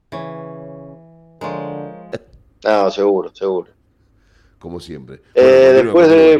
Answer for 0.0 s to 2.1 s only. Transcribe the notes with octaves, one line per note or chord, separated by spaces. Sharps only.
C#3 E3 C#5
D3 F3 G#3 A#4 C5 C#5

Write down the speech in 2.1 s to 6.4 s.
No, seguro, seguro. Como siempre. Eh, Bueno, después de.